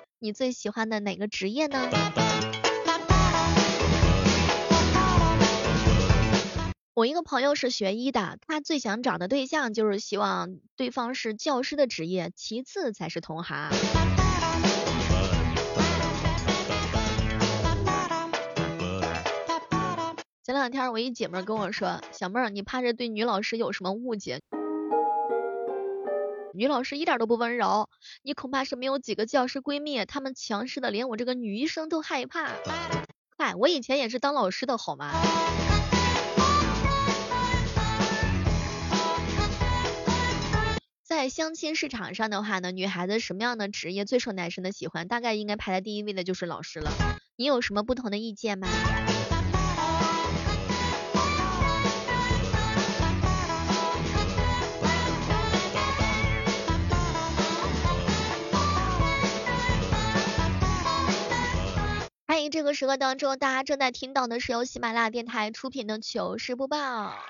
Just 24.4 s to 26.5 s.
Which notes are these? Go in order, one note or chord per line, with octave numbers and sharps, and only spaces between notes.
D#4 G#4 D#5 G5
A#4 D#5 G#5
G4 A#4 F5
G4 C5 G5
G#4 D5 G5